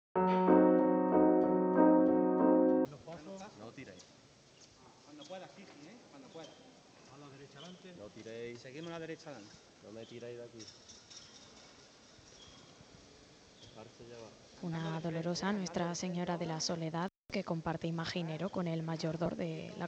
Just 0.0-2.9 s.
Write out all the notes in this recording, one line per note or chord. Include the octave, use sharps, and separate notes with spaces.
F#3
C4 D#4 F#4
F#3
C4 D#4 F#4
F#3
C4 D#4 F#4
F#3
C4 D#4 F#4